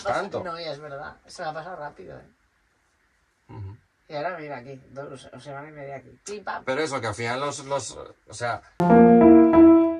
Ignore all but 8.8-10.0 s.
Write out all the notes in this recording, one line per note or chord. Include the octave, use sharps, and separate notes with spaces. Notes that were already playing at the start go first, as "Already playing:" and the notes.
Already playing: F3
A#3
E4
E4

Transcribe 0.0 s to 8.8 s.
tanto. No, ya es verdad. Se me ha pasado rápido, ¿eh? Ujú. Y ahora mira aquí, dos semanas y media aquí. Pero eso, que al final los, los, o sea,